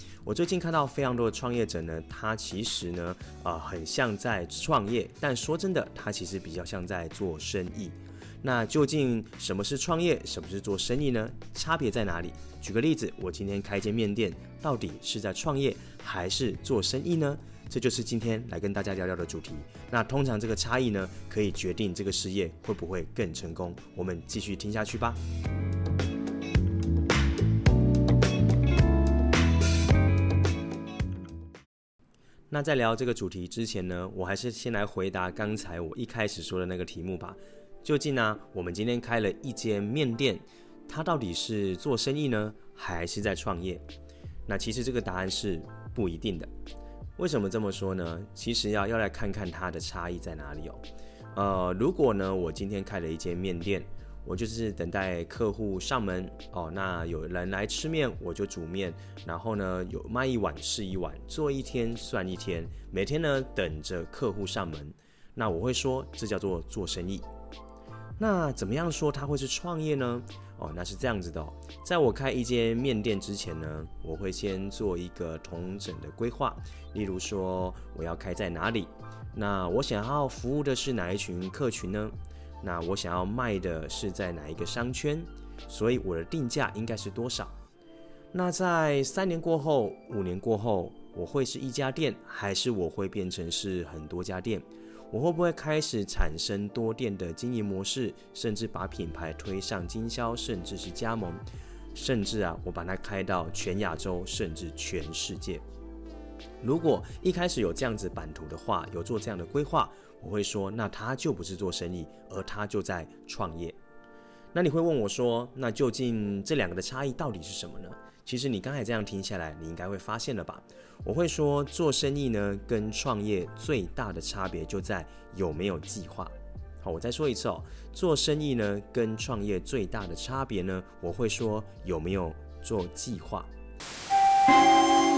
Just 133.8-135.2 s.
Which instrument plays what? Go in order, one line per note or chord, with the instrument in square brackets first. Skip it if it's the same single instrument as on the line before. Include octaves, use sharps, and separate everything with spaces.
[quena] G5
[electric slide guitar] C#4 E4 F#4 [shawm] C6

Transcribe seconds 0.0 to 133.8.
我最近看到非常多的创业者呢，他其实呢，啊、呃，很像在创业，但说真的，他其实比较像在做生意。那究竟什么是创业，什么是做生意呢？差别在哪里？举个例子，我今天开间面店，到底是在创业还是做生意呢？这就是今天来跟大家聊聊的主题。那通常这个差异呢，可以决定这个事业会不会更成功。我们继续听下去吧。那在聊这个主题之前呢，我还是先来回答刚才我一开始说的那个题目吧。究竟呢，我们今天开了一间面店，它到底是做生意呢，还是在创业？那其实这个答案是不一定的。为什么这么说呢？其实要要来看看它的差异在哪里哦。呃，如果呢，我今天开了一间面店。我就是等待客户上门哦，那有人来吃面，我就煮面，然后呢，有卖一碗是一碗，做一天算一天，每天呢等着客户上门，那我会说这叫做做生意。那怎么样说它会是创业呢？哦，那是这样子的哦，在我开一间面店之前呢，我会先做一个统整的规划，例如说我要开在哪里，那我想要服务的是哪一群客群呢？那我想要卖的是在哪一个商圈，所以我的定价应该是多少？那在三年过后、五年过后，我会是一家店，还是我会变成是很多家店？我会不会开始产生多店的经营模式，甚至把品牌推上经销，甚至是加盟，甚至啊，我把它开到全亚洲，甚至全世界？如果一开始有这样子版图的话，有做这样的规划，我会说，那他就不是做生意，而他就在创业。那你会问我说，那究竟这两个的差异到底是什么呢？其实你刚才这样听下来，你应该会发现了吧？我会说，做生意呢跟创业最大的差别就在有没有计划。好，我再说一次哦，做生意呢跟创业最大的差别呢，我会说有没有做计划。